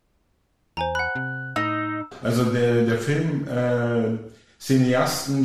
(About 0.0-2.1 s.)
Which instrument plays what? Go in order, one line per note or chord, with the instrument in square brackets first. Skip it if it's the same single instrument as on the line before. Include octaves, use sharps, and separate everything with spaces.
[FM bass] E2 [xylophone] C5 G#5 A#5
[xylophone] F#5 B5 [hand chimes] F#6
[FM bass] C3
[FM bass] A2 [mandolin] D#4 [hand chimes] E6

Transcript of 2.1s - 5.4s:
also der, der Film, äh, Cineasten